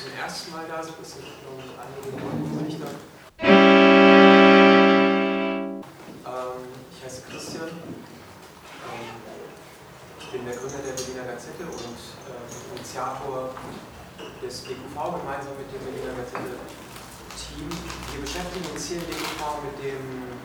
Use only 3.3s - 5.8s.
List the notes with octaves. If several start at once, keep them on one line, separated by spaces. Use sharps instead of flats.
G3 C#4 E4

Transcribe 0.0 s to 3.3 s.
zum ersten Mal da sind, das sind schon einige Gesichter.